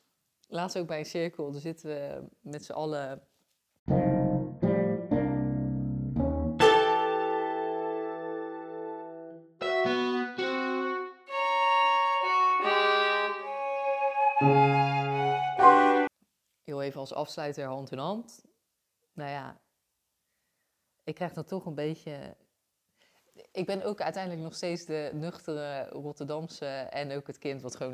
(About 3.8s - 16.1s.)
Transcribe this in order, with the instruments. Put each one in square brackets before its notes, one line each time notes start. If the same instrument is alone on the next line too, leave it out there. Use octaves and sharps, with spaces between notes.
[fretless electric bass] F#1 C2 D#3 F3
A2 F3 G3
C2 A#3 D4
D#2 C#4
[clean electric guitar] E3 G4 [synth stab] A4 A5
[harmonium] F#4 [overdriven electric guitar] E5
[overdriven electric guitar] B3
[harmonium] C4 [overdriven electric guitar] F#4
[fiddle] C#5 A#5
F#4
G#3 G4
[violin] C#5 [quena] G#5
[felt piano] C#3 [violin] F5
[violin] F#5
[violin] D4 B4 [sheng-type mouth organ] F#4 G4 [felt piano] F#5 C6